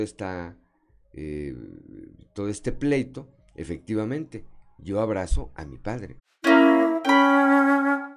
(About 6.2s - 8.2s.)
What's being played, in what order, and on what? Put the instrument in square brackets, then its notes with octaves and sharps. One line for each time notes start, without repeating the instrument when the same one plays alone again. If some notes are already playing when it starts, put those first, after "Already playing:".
[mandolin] A#3 C#4 [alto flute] E4
[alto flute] C#4 [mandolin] G5 B5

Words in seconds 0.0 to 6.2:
esta, eh, todo este pleito, efectivamente, yo abrazo a mi padre,